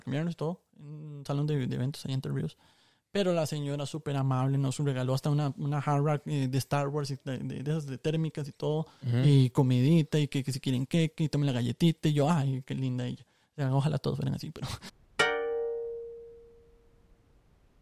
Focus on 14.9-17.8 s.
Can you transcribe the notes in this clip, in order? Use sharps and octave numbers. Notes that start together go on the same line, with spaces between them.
A#4 D5 F#5 G5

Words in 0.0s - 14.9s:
cambiarnos todo, en un salón de, de eventos allá en Tres Ríos. Pero la señora súper amable nos regaló hasta una, una hard rack eh, de Star Wars, y de, de- de esas de térmicas y todo, y comidita, y que, que si quieren queque, y tomen la galletita, y yo, ay, qué linda ella. O sea, ojalá todos fueran así, pero,